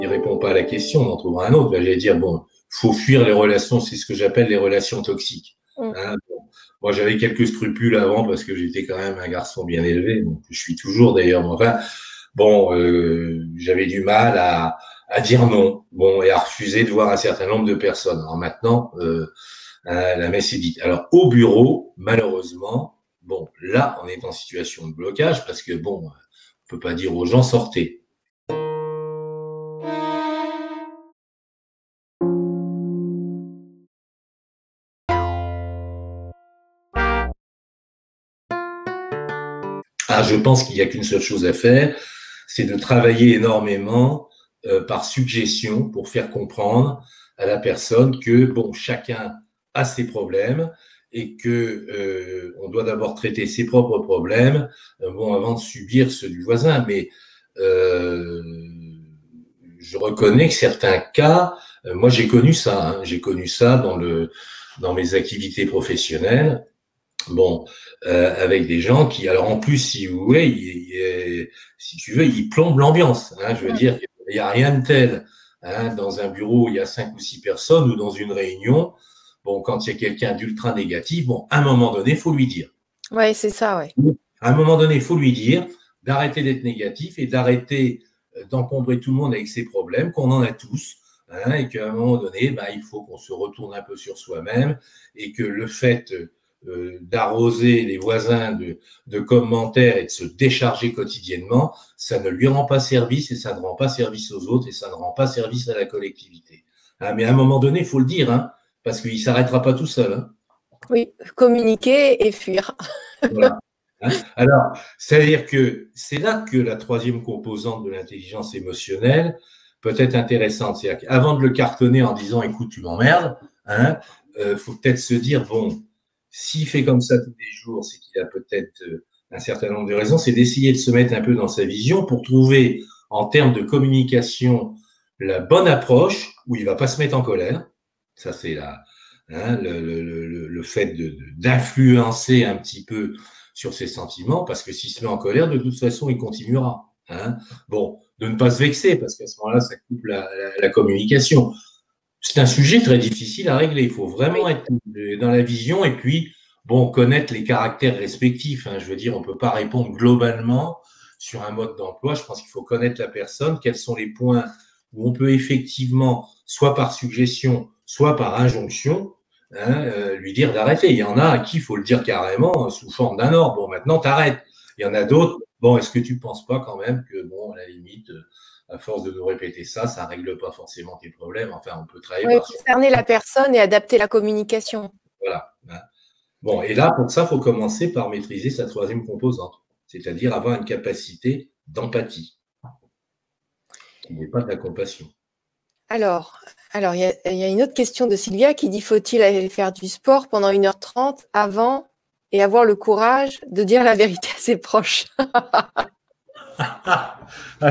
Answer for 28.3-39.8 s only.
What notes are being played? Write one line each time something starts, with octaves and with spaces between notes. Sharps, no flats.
D#3
D#4 E4
F3 C#4 F4
F2 F4 B5
B1 A#3 G4
F4
F#4
D3
D4
G3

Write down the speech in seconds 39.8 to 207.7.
Ah, je pense qu'il n'y a qu'une seule chose à faire, c'est de travailler énormément par suggestion pour faire comprendre à la personne que bon, chacun a ses problèmes et que euh, on doit d'abord traiter ses propres problèmes, euh, bon, avant de subir ceux du voisin. Mais euh, je reconnais que certains cas, euh, moi j'ai connu ça, hein, j'ai connu ça dans le dans mes activités professionnelles. Bon, euh, avec des gens qui, alors en plus, si vous voulez, si tu veux, ils plombent l'ambiance. Hein, je veux dire, il n'y a rien de tel. Hein, dans un bureau, il y a cinq ou six personnes ou dans une réunion, Bon, quand il y a quelqu'un d'ultra négatif, bon, à un moment donné, il faut lui dire. Oui, c'est ça, oui. À un moment donné, il faut lui dire d'arrêter d'être négatif et d'arrêter euh, d'encombrer tout le monde avec ses problèmes, qu'on en a tous, hein, et qu'à un moment donné, bah, il faut qu'on se retourne un peu sur soi-même, et que le fait euh, d'arroser les voisins de, de, commentaires et de se décharger quotidiennement, ça ne lui rend pas service, et ça ne rend pas service aux autres, et ça ne rend pas service à la collectivité. Hein, mais à un moment donné, il faut le dire, hein, parce qu'il ne s'arrêtera pas tout seul. Hein. Oui, communiquer et fuir. voilà. Alors, c'est-à-dire que c'est là que la troisième composante de l'intelligence émotionnelle peut être intéressante. C'est-à-dire qu'avant de le cartonner en disant écoute, tu m'emmerdes, il hein, euh, faut peut-être se dire bon, s'il fait comme ça tous les jours, c'est qu'il a peut-être euh, un certain nombre de raisons. C'est d'essayer de se mettre un peu dans sa vision pour trouver, en termes de communication, la bonne approche où il va pas se mettre en colère ça, c'est la, hein, le, fait d'influencer un petit peu sur ses sentiments, parce que s'il se met en colère, de toute façon, il continuera. Hein. bon, de ne pas se vexer, parce qu'à ce moment-là, ça coupe la, communication. C'est un sujet très difficile à régler. Il faut vraiment être dans la vision et puis, bon, connaître les caractères respectifs. Hein. Je veux dire, on ne peut pas répondre globalement sur un mode d'emploi. Je pense qu'il faut connaître la personne, quels sont les points où on peut effectivement, soit par suggestion, soit par injonction, hein, euh, lui dire d'arrêter. Il y en a à qui il faut le dire carrément sous forme d'un ordre. Bon, maintenant, t'arrêtes. Il y en a d'autres. Bon, est-ce que tu penses pas quand même que, bon, à la limite, à force de nous répéter ça, ça règle pas forcément tes problèmes. Enfin, on peut travailler. Oui, concerner la personne et adapter la communication. Voilà. Hein. Bon, et là, pour ça, il faut commencer par maîtriser sa troisième composante, c'est-à-dire avoir une capacité d'empathie, qui n'est pas de la compassion. Alors, alors, il y, a une autre question de Sylvia qui dit faut-il aller faire du sport pendant 1h30 avant et avoir le courage de dire la vérité à ses proches? Ah,